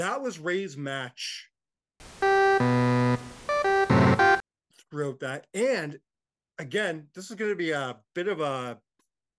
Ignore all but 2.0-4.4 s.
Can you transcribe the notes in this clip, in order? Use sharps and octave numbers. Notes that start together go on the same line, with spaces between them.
G4
B2
D5
G4
F#2 A2 C3
F4 G4 G5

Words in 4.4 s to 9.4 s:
throughout that. And again, this is going to be a bit of a